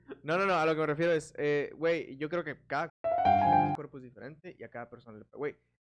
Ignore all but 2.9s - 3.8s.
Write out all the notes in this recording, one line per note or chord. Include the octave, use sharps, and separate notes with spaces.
E5
F5
F#5
G2 F5 G5
D3 F3 G#5
G5